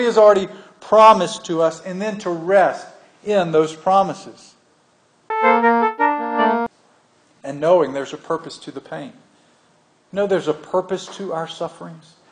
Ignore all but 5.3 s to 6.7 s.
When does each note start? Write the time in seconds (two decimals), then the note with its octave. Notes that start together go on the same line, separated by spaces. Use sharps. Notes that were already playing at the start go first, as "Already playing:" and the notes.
Already playing: A4
5.43 A#3 C5
5.62 A#3 A#4
5.81 A4
5.99 D4 A#4
6.19 A#3
6.38 A3 D5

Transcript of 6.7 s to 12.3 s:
And knowing there's a purpose to the pain. No, there's a purpose to our sufferings.